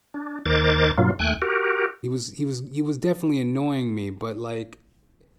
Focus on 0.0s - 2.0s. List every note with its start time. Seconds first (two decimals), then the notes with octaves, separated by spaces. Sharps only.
0.14 D4
0.46 D#2 D#3 A#4 C5 D6 A6
0.98 G2 B2 F#3 A#3 F4
1.19 D#2 A3 G5 G#5 F#6
1.42 F#4 G4 A#4